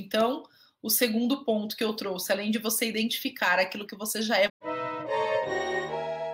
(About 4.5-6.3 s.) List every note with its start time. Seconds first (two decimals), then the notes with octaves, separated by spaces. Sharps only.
4.63 D#4 B4 D#5 E5
5.08 A4 C5 C#5 D#5 A#5
5.46 A1 D#2 F#4 G4 A#6
5.91 A#4 E5 G#5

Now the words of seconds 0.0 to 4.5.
Então, o segundo ponto que eu trouxe, além de você identificar aquilo que você já é